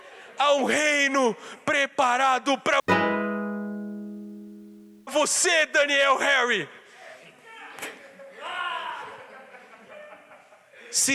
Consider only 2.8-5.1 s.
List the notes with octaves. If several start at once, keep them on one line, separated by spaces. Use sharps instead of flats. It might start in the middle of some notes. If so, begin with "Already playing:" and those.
G#3 E4 B4 D#5